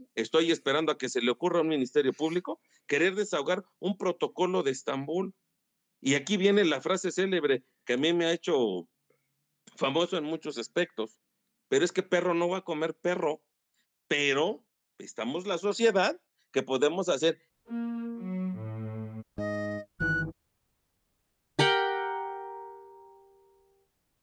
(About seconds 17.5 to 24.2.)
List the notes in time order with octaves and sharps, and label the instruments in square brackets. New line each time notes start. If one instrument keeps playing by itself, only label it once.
[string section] A#3
F#3
A2
[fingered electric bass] G#2 [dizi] D#5
[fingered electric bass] G1 D#3 E3 [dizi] F#6
[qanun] G4 A#4 F#5 G5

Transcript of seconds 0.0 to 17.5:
estoy esperando a que se le ocurra a un ministerio público querer desahogar un protocolo de Estambul. Y aquí viene la frase célebre que a mí me ha hecho famoso en muchos aspectos. Pero es que perro no va a comer perro. Pero estamos la sociedad que podemos hacer